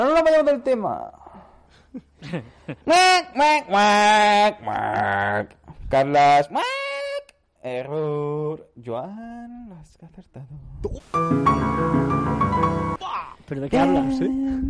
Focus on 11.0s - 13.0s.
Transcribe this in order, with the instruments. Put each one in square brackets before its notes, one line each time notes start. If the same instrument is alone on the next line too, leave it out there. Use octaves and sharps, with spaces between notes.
[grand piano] E3 D6
C#3
D2 C#6
D2
E3
C#3
D2 D6
D2
G2 C#6
E3 B5
C#6